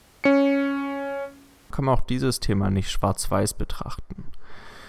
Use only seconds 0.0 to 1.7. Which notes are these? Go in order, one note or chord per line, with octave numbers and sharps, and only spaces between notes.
C#4 C#7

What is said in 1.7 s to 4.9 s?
kann man auch dieses Thema nicht schwarz-weiß betrachten.